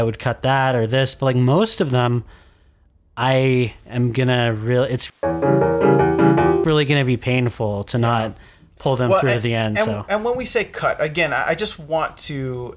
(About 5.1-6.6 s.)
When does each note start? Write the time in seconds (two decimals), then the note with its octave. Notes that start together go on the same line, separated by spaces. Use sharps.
5.23 E2 C#5
5.42 C#3 E3 G3 C#5
5.61 E2 A#4
5.81 C#3 E3 G3
5.99 E2 G4
6.18 C#3 E3 G3
6.37 E2 F4
6.46 G4